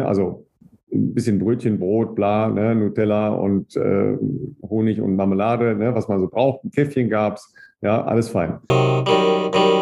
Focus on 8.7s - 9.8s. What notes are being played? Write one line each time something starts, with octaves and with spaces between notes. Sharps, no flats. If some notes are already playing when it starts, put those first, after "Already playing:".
Already playing: C3 D#3 F#3
F#2 D#3 G3
F#2 D#3 G3